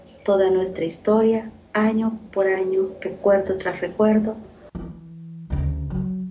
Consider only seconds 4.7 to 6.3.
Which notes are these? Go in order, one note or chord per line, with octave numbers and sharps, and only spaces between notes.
E3
D2 C#3
F#3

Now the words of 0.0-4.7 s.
toda nuestra historia, año por año, recuerdo tras recuerdo,